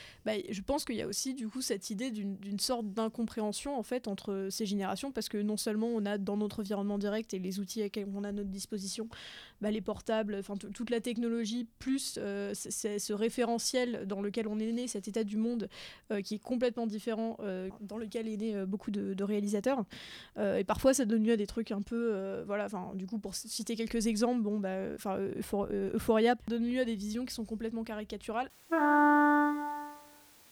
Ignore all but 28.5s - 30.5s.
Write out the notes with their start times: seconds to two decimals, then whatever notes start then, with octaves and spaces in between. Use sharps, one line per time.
28.72 E4
28.80 D4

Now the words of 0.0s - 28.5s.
bah, je pense qu'il y a aussi du coup cette idée d'une sorte d'incompréhension en fait entre ces générations parce que non seulement on a dans notre environnement direct et les outils qu'on a à notre disposition, bah, les portables, enfin toute la technologie, plus euh, ce référentiel dans lequel on est né, cet état du monde euh, qui est complètement différent, euh, dans lequel est né beaucoup de, réalisateurs. et parfois ça donne lieu à des trucs un peu, voilà, enfin du coup pour citer quelques exemples, bon bah, enfin Euphoria donne lieu à des visions qui sont complètement caricaturales.